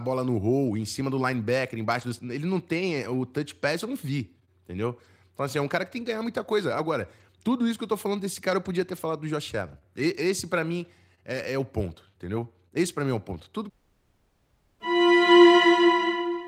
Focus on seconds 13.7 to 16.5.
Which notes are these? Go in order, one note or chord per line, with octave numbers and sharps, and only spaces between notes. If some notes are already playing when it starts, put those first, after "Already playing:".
F4 B5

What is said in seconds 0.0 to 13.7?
bola no roll, em cima do linebacker, embaixo do... Ele não tem o touch pass, eu não vi, entendeu? Então, assim, é um cara que tem que ganhar muita coisa. Agora, tudo isso que eu tô falando desse cara, eu podia ter falado do Josh Allen. E, esse, para mim, é, é, o ponto, entendeu? Esse para mim é o ponto. Tudo